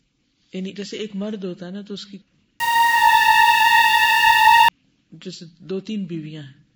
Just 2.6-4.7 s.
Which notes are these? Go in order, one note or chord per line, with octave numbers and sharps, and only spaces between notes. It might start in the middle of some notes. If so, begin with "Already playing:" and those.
Already playing: A#5
A5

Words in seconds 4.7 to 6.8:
جیسے دو تین بیویاں ہیں۔